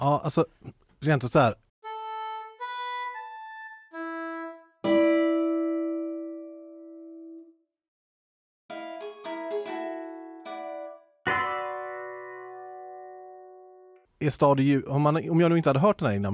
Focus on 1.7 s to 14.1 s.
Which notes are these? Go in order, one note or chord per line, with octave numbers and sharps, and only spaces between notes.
A4
B4
A5
E4
E4 D5
E4 D#5 F5
G#4 C#6
E4 A#4 D#6
G#4 C#5
E4 F#4 A4
E4 D5 F#5
F#4 B4 D5 C6 E6